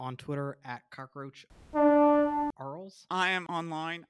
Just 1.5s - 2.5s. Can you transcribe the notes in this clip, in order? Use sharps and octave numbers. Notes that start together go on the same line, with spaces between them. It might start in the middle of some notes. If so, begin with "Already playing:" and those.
D4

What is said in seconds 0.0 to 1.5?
on Twitter at cockroach